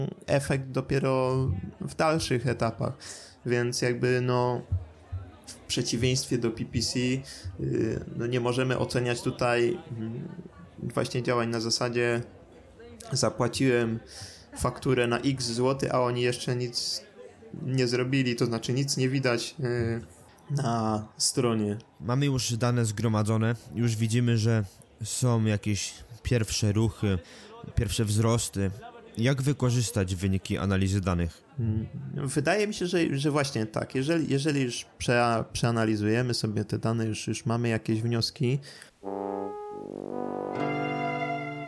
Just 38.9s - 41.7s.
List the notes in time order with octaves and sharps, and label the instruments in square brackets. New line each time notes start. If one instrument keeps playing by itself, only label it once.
[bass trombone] G2 [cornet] G#4
[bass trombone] G1
[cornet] B3
[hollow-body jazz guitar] B2 D3 [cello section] F5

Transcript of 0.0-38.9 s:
efekt dopiero w dalszych etapach. Więc jakby no w przeciwieństwie do PPC y, no nie możemy oceniać tutaj mm, właśnie działań na zasadzie zapłaciłem fakturę na x zł, a oni jeszcze nic nie zrobili, to znaczy nic nie widać y, na stronie. Mamy już dane zgromadzone, już widzimy, że są jakieś pierwsze ruchy, pierwsze wzrosty. Jak wykorzystać wyniki analizy danych? Mm, wydaje mi się, że, że właśnie tak. Jeżeli, jeżeli już prze, przeanalizujemy sobie te dane, już, już mamy jakieś wnioski,